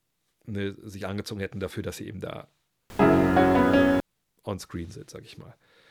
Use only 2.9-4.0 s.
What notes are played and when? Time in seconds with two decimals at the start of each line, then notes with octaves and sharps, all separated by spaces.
2.99 G#1 F#2 C#3 F#3 E4 G#4
3.36 C#4 F#4
3.55 B3
3.73 C#4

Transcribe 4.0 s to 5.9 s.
on screen sind, sag ich mal.